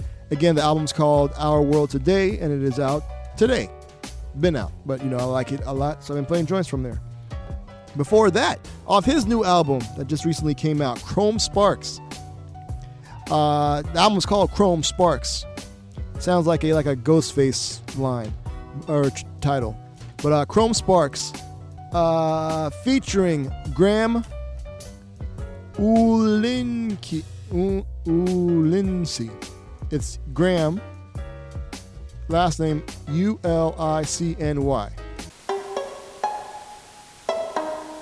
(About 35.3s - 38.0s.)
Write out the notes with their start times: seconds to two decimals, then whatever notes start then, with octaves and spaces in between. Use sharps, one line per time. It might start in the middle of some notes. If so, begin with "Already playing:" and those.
35.49 G4
35.77 C#5
36.24 G#5
37.29 E5
37.56 D#4